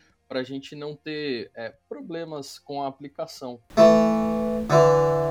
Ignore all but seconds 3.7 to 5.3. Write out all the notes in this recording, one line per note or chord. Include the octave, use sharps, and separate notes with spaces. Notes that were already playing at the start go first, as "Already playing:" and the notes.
E3 A3
D3 E3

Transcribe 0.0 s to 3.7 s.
para a gente não ter é, problemas com a aplicação.